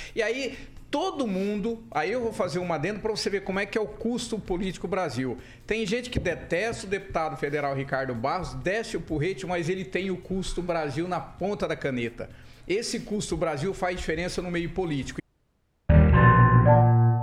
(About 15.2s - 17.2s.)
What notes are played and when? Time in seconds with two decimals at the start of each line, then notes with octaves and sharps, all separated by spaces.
15.89 D#2 F#3 G3 D5
16.12 A#1 B2 E3 F#4 C6 A6
16.66 A#2 D5 F#5 A5